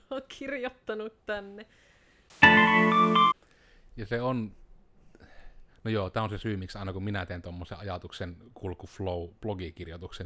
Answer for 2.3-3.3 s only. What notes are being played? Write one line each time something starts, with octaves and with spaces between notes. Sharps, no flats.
F3 A3 D4 A5 B5
C6
B5 C#6
D6
C6 D6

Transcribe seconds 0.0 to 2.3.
oon kirjoittanut tänne.